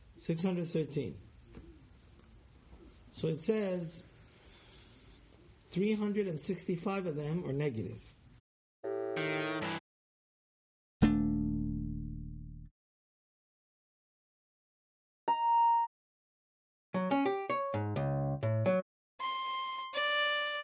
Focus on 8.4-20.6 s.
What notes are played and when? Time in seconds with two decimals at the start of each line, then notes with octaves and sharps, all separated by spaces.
8.84 A2 G4
9.17 D#3
9.62 G2 E3
11.02 D#1 A3 D4
15.28 A#5
16.94 F#3
17.11 C#4
17.26 G4
17.50 C#5
17.74 G#2
17.96 C#2
18.43 A2
18.66 F#3
19.20 C6
19.94 D5